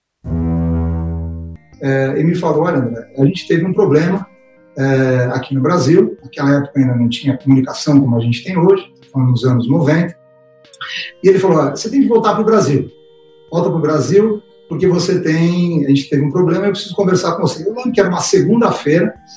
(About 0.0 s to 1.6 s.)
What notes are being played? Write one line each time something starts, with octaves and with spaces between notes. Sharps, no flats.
E2